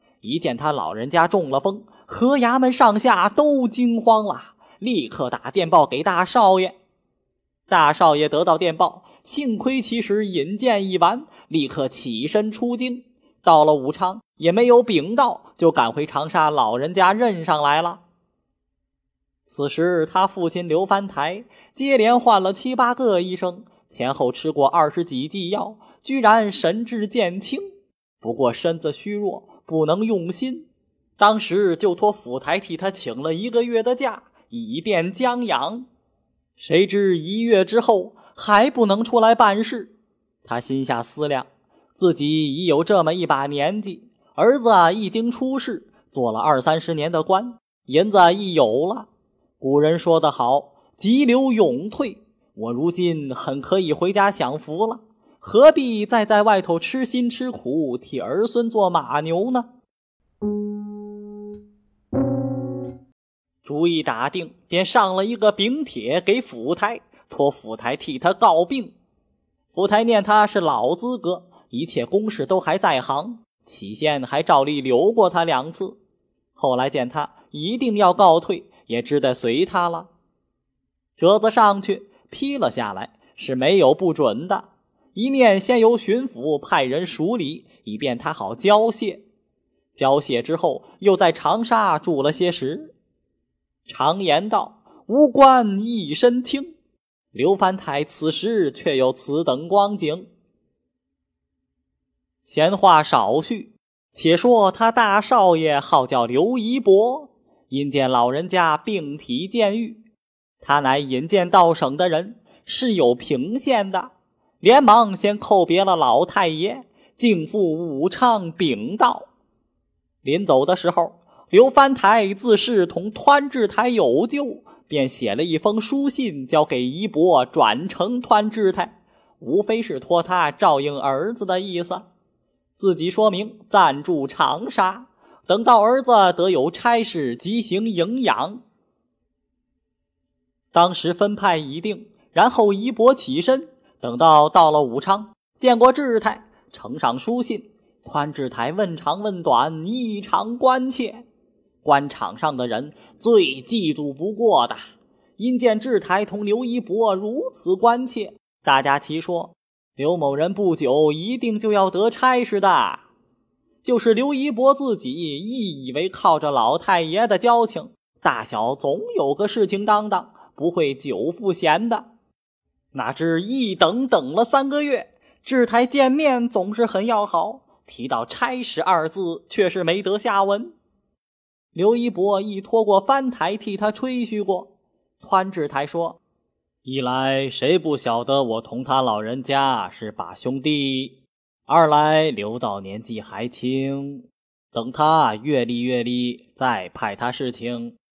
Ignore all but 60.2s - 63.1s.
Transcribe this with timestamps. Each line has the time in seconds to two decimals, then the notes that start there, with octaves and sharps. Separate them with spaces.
60.42 G#3
62.13 B2 C4 C#4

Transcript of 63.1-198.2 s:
主意打定，便上了一个禀帖给府台，托府台替他告病。府台念他是老资格，一切公事都还在行，起先还照例留过他两次。后来见他一定要告退，也只得随他了。折子上去批了下来，是没有不准的。一面先由巡抚派人署理，以便他好交谢。交谢之后，又在长沙住了些时。常言道：“无官一身轻。”刘藩台此时却有此等光景。闲话少叙，且说他大少爷号叫刘一伯，因见老人家病体渐愈，他乃引荐到省的人，是有平县的，连忙先叩别了老太爷，敬赴武昌禀道。临走的时候，刘藩台自是同湍志台有旧。便写了一封书信，交给一伯转呈湍志台，无非是托他照应儿子的意思。自己说明暂住长沙，等到儿子得有差事，即行营养。当时分派已定，然后一博起身，等到到了武昌，见过志台，呈上书信。宽志台问长问短，异常关切。官场上的人最嫉妒不过的，因见志台同刘一博如此关切，大家齐说：“刘某人不久一定就要得差事的。”就是刘一博自己亦以为靠着老太爷的交情，大小总有个事情当当，不会久赋闲的。哪知一等等了三个月，志台见面总是很要好，提到差事二字，却是没得下文。刘一博亦托过翻台替他吹嘘过，湍志台说：“一来谁不晓得我同他老人家是把兄弟；二来刘道年纪还轻，等他阅历阅历，再派他事情，